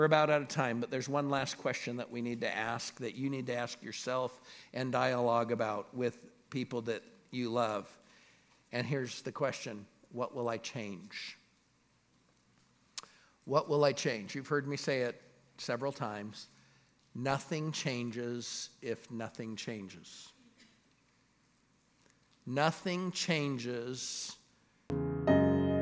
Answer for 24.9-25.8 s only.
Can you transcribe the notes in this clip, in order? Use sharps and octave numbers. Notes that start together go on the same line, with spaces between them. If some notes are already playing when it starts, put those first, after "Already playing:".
Already playing: E2 C#3 G#3
F#2 C#3 G#3 D#5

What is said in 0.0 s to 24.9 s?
about out of time, but there's one last question that we need to ask that you need to ask yourself and dialogue about with people that you love. And here's the question what will I change? What will I change? You've heard me say it several times. Nothing changes if nothing changes. Nothing changes